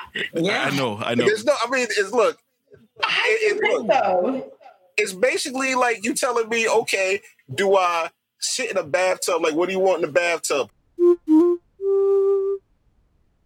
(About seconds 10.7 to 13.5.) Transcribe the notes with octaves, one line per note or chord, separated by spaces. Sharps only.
F4
D#4
F4
G4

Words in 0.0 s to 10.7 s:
Yeah. I know. I know. There's no. I mean, it's look. I It, it, think look so. it's basically like you telling me, okay, do I sit in a bathtub? Like, what do you want in the bathtub?